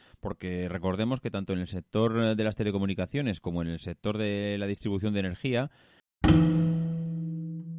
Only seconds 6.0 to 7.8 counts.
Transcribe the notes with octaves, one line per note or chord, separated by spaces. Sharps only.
E3 D#4